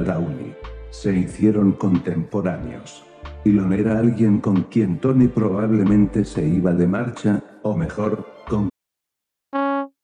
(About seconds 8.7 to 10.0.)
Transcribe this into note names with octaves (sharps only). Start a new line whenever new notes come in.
C#4